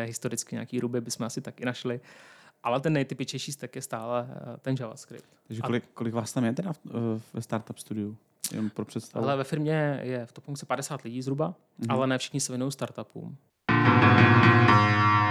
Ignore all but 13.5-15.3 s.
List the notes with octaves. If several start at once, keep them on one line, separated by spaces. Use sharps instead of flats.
A#2 D3
G#2 B2
G#2 B2
A#2
A#2
G#2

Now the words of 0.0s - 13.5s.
Historicky nějaký Ruby bychom asi taky našli. Ale ten nejtypičnější stack je stále eh, ten JavaScript. Takže kolik, kolik vás tam je teda eh, ve startup studiu? Jen pro představu. Ale ve firmě je v Toponce 50 lidí zhruba, mm-hmm. ale ne všichni se věnují startupům.